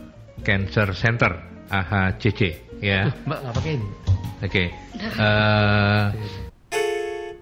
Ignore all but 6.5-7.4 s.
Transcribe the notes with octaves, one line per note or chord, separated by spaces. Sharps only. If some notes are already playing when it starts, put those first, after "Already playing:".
F4 G#4 A4 C#5 F#5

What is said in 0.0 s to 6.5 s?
Cancer Center AHCC ya. Mbak ini. Oke. Eh,